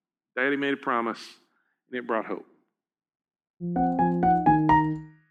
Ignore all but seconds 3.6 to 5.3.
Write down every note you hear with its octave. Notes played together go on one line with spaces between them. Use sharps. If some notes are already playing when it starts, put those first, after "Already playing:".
Already playing: F3
C4 F#5
F3 G#5
D#4 F#5
D#3 G#5
A#5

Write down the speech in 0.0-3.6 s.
Daddy made a promise, and it brought hope.